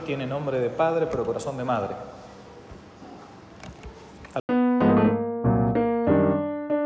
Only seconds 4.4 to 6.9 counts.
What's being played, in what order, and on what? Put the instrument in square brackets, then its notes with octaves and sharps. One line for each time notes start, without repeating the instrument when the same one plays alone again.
[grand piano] B3
G#2 F3 G#3 B3
A#3
A3
A#3
C2 A#2 F#3
A#3
F#2 D#3 G3 D4
D4